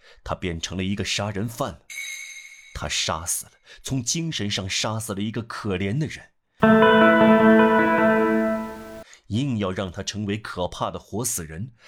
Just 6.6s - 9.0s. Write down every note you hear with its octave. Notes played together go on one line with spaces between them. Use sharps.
A3
B4
E4
A3
A3
B4
E4
A3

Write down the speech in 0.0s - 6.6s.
他变成了一个杀人犯。他杀死了，从精神上杀死了一个可怜的人。